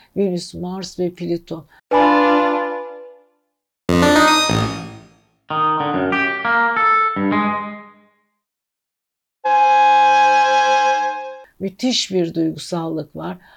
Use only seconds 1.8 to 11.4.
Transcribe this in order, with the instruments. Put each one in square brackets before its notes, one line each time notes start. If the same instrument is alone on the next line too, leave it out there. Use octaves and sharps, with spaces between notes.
[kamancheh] D4 F4 [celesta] B4 G#5 B5
[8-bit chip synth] F2
D4
D#4
D#6
A1
[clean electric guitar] D#3
D3
F#2
G4
A#3
A4
G2
G#3
[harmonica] C5 G#5